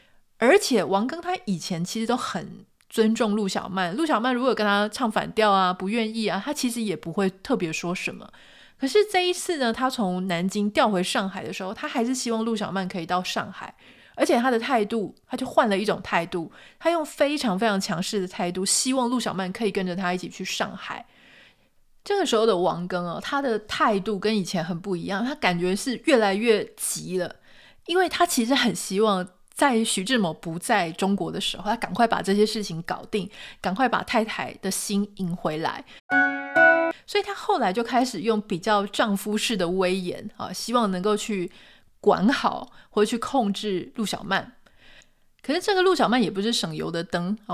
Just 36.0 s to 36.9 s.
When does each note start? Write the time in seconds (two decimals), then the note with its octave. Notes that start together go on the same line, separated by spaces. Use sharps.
36.10 C#4 F#5
36.55 E4 F#5